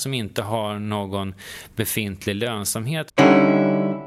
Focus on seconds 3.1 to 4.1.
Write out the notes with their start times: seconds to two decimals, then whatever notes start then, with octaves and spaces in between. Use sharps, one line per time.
3.18 D3 G3 C#4 D#4 E4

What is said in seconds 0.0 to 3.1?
som inte har någon befintlig lönsamhet